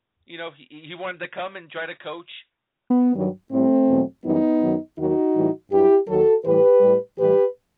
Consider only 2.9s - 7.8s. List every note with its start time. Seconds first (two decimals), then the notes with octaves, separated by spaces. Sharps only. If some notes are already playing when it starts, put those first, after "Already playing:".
Already playing: B3
3.14 G2 D#3 F#3
3.51 A2 G3 A3 C4
3.88 E2 B2 F#3
4.24 F#2 E3 G3 B3 D#4
4.61 F#2 D#3 F#3
4.97 D#2 D#3 F#3 D#4 F#4
5.35 A2 E3 G3
5.71 G2 F#3 E4 G4
6.08 D#2 D#3 F#3 F#4 A4
6.45 A2 E3 G3 G4 B4
6.81 A2 G3
7.18 A2 E3 G3 G4 B4